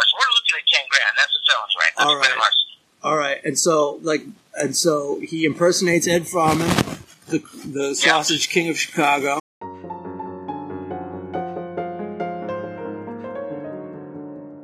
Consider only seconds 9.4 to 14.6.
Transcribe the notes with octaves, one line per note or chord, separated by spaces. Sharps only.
F#2 A#5
F3
A5
F#2
A5
F#2
D3 G#5
F#2
F3 F#5
F#2
F3 F#5
F3
F3 F5
G#3
F3 F5
G#2
C5
F3
A#4
G#2
A#3
A#3 C5
C#5
D3
D#5
F#3
D3
D3
D3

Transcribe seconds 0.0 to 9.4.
So we're looking at ten grand. That's a felony, right? That's All right. all right, and so like, and so he impersonates Abe Froman, the the sausage king of Chicago.